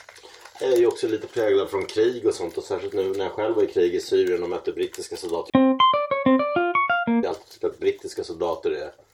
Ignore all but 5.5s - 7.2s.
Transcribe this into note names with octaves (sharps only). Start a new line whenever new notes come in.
C4
C6
D5
C#5
C4
D5
F4
C#6
F5
A#3